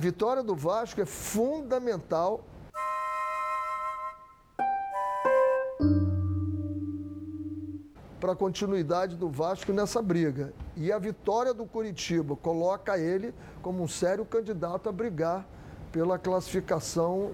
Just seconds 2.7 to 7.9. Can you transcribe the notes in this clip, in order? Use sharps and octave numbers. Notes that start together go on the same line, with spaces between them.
D#5 C6 E6
G5
D5 B5
C5
F#2 D4 D#4